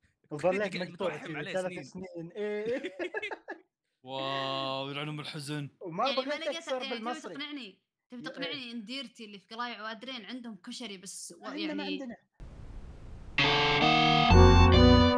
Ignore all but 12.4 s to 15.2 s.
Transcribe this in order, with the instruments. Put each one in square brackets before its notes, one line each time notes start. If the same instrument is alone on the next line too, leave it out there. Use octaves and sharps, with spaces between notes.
[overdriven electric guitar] C#3 A4
[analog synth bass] D#3 [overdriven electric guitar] A#3 F#5
[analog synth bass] E1 [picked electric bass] F2 [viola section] A#3 C4 F#4 [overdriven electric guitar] A5
[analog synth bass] A#1 [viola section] B3 [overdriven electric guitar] D5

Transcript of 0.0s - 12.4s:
وظليت مقطوع ثلاث سنين. إيه. واو يلعنهم بالحزن وما يعني ما لقيت يعني تبي بالمصري. تقنعني؟ تبي تقنعني إن ديرتي اللي في قلايع وأدرين عندهم كشري بس ما يعني عندنا.